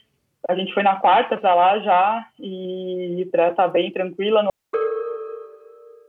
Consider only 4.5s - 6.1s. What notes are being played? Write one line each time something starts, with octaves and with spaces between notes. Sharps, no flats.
G4 A4 A#4 D5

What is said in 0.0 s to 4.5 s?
A gente foi na quarta para lá já, e para estar tá bem tranquila no